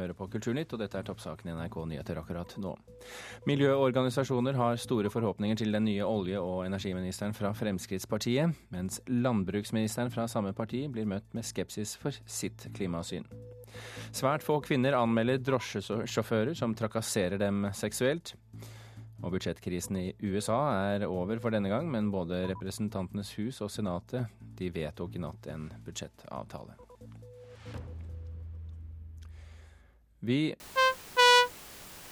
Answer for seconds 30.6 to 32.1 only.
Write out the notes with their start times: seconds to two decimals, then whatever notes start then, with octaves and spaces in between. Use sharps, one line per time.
30.77 C5
31.18 B4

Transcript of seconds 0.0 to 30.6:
hører på Kulturnytt, og dette er toppsaken i NRK Nyheter akkurat nå. Miljøorganisasjoner har store forhåpninger til den nye olje- og energiministeren fra Fremskrittspartiet, mens landbruksministeren fra samme parti blir møtt med skepsis for sitt klimasyn. Svært få kvinner anmelder drosjesjåfører som trakasserer dem seksuelt. Og budsjettkrisen i USA er over for denne gang, men både Representantenes hus og Senatet de vedtok i natt en budsjettavtale. Vi